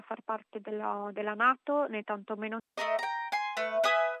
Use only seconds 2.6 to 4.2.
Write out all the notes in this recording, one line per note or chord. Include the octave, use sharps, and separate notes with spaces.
A3 C4 A#4 D#5
G5 A#5
G#5 C6
A3 B4
B4 E5 G#5 D#6